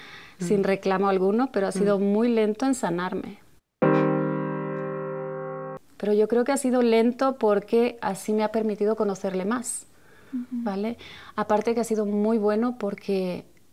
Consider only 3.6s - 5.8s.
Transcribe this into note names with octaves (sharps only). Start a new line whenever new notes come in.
D#3 G3 C4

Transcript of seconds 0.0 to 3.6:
sin reclamo alguno, pero ha sido muy lento en sanarme.